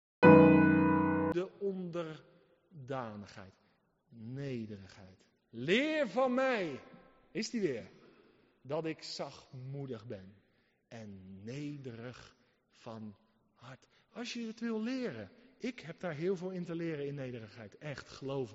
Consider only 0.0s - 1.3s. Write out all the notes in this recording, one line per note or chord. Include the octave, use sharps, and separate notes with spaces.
F#2 D#3 G#3 B4